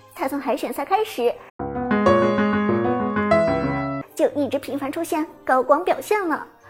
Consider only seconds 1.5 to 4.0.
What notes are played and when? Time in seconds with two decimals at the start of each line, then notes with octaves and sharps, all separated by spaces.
1.59 C#2
1.75 B3
1.91 G#3
2.06 A#2 C#5
2.22 G#3
2.38 G#3
2.53 G#3
2.69 A#2
2.84 B3
3.00 G#3
3.16 G#3
3.31 E3 E5
3.47 C#2
3.63 C#3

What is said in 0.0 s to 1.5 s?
他从海选赛开始